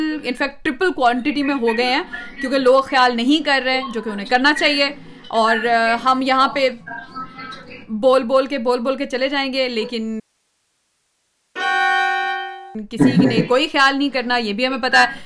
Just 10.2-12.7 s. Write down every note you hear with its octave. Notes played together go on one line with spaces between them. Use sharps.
F#4 G5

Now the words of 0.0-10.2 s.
in fact triple quantity میں ہو گئے ہیں کیونکہ لوگ خیال نہیں کر رہے جو کہ انہیں کرنا چاہیے۔ اور ہم یہاں پہ بول بول کے بول بول کے چلے جائیں گے لیکن